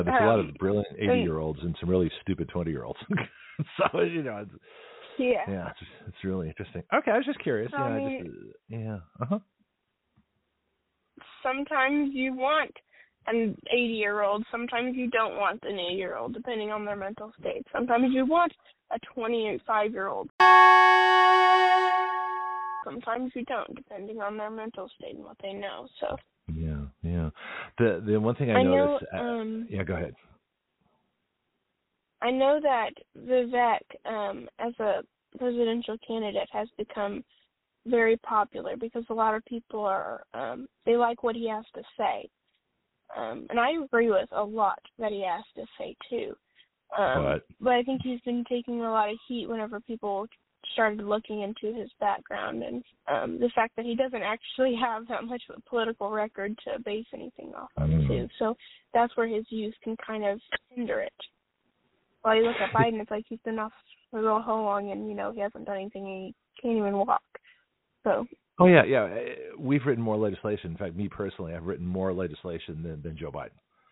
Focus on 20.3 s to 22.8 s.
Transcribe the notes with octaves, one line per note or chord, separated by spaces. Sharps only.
F#4 A5 C#6 G#6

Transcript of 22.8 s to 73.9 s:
Sometimes you don't, depending on their mental state and what they know. So yeah. The the one thing I, I noticed. Know, uh, um, yeah, go ahead. I know that Vivek, um, as a presidential candidate, has become very popular because a lot of people are um, they like what he has to say, um, and I agree with a lot that he has to say too. Um, but, but I think he's been taking a lot of heat whenever people started looking into his background and um, the fact that he doesn't actually have that much of a political record to base anything off of too. So that's where his youth can kind of hinder it. While you look at Biden, it's like he's been off for so long and you know he hasn't done anything and he can't even walk. So. Oh yeah, yeah. Uh, we've written more legislation. In fact, me personally, I've written more legislation than, than Joe Biden.